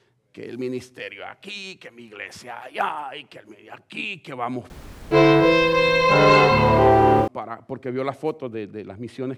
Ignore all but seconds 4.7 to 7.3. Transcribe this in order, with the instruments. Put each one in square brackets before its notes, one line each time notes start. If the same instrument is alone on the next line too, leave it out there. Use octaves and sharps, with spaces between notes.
[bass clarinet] D3 [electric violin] E4 C5
[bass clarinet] E3 [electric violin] C5
[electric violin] C5
[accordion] D3 G3 G#3
[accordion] D2 A2 [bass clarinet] B3
[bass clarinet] G4